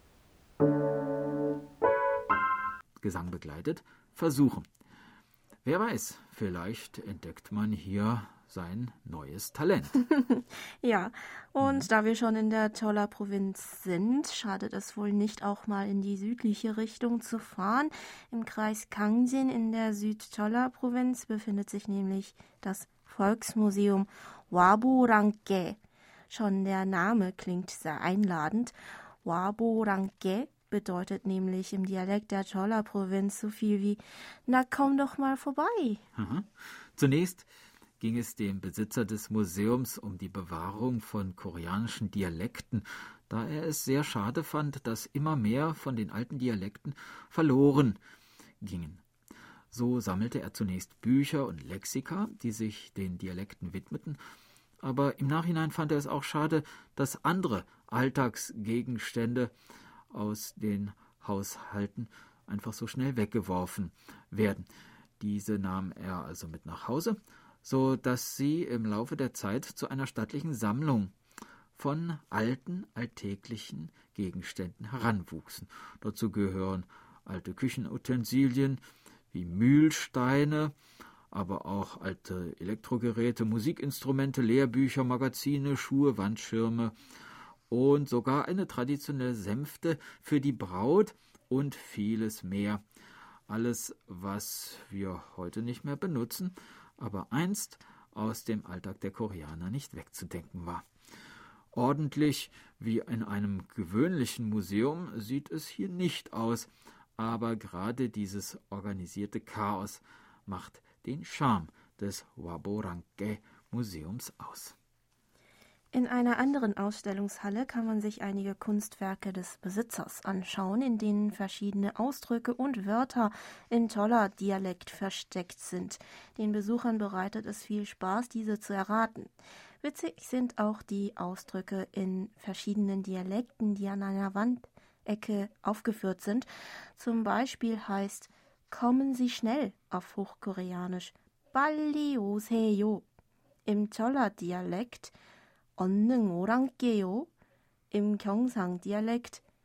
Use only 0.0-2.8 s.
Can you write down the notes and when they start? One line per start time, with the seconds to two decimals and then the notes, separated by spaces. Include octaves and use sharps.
0.60 D3 A3 C#4
1.82 A4 B4 C#5
2.30 C6 E6 F6 G6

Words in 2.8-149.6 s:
Gesang begleitet, versuchen. Wer weiß, vielleicht entdeckt man hier sein neues Talent. ja, und mhm. da wir schon in der Cholla-Provinz sind, schadet es wohl nicht auch mal in die südliche Richtung zu fahren. Im Kreis Kangjin in der Süd-Cholla-Provinz befindet sich nämlich das Volksmuseum Waborangge. Schon der Name klingt sehr einladend. Waborangge bedeutet nämlich im Dialekt der Cholla-Provinz so viel wie Na komm doch mal vorbei. Aha. Zunächst ging es dem Besitzer des Museums um die Bewahrung von koreanischen Dialekten, da er es sehr schade fand, dass immer mehr von den alten Dialekten verloren gingen. So sammelte er zunächst Bücher und Lexika, die sich den Dialekten widmeten, aber im Nachhinein fand er es auch schade, dass andere Alltagsgegenstände aus den Haushalten einfach so schnell weggeworfen werden. Diese nahm er also mit nach Hause so dass sie im Laufe der Zeit zu einer stattlichen Sammlung von alten, alltäglichen Gegenständen heranwuchsen. Dazu gehören alte Küchenutensilien wie Mühlsteine, aber auch alte Elektrogeräte, Musikinstrumente, Lehrbücher, Magazine, Schuhe, Wandschirme und sogar eine traditionelle Sänfte für die Braut und vieles mehr. Alles, was wir heute nicht mehr benutzen, aber einst aus dem Alltag der Koreaner nicht wegzudenken war. Ordentlich wie in einem gewöhnlichen Museum sieht es hier nicht aus, aber gerade dieses organisierte Chaos macht den Charme des Waboranke Museums aus. In einer anderen Ausstellungshalle kann man sich einige Kunstwerke des Besitzers anschauen, in denen verschiedene Ausdrücke und Wörter in toller Dialekt versteckt sind. Den Besuchern bereitet es viel Spaß, diese zu erraten. Witzig sind auch die Ausdrücke in verschiedenen Dialekten, die an einer Wandecke aufgeführt sind. Zum Beispiel heißt Kommen Sie schnell auf Hochkoreanisch Balli. Im toller Dialekt 얼른 오랑깨요. Im 경상디alekt